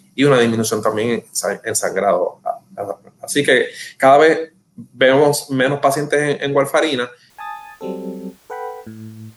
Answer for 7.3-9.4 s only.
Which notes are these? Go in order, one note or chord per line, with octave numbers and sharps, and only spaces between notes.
G#5 A5 D#6 A6
F#3 G3 C4 A4
A4 B4 F#5 G5 B5
A2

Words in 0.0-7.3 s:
y una disminución también en sangrado. Así que cada vez vemos menos pacientes en, warfarina.